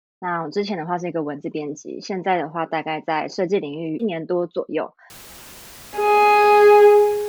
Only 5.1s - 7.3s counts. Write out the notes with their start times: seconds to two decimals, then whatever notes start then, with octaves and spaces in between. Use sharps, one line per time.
5.97 G#4